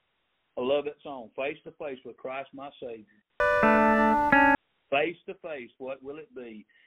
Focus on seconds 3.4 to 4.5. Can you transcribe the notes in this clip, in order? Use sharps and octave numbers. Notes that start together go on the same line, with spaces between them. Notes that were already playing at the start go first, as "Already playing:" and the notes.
Already playing: B4 D5
A3 D4
D4
C#4 D4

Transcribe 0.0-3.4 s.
I love that song, Face to Face with Christ my Savior.